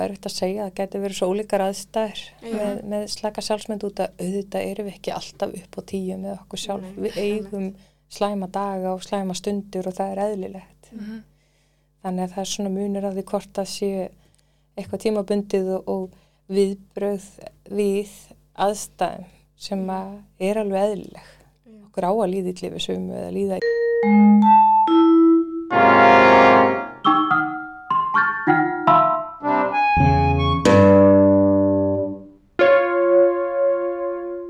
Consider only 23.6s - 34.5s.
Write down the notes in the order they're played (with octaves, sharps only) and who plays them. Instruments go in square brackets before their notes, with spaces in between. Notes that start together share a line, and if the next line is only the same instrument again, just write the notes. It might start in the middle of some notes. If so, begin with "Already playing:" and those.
[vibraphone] A#4
G#3
A5
E4
[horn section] G#2 C3 F#3 A#3 C#4 F4
[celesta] D#4 G5 C#6 D6 E6 G7
F#5 D#6 F6
C6
A5 C#6 F6 G6 A6
D#4 F4 F#5 G5 F6
E5 F5 A5 B5 C6 E6
[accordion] C3 G3 D4
G#5
[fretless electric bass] E2 C#3
[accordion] C#6
[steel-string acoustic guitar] G2
[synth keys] F4 C#5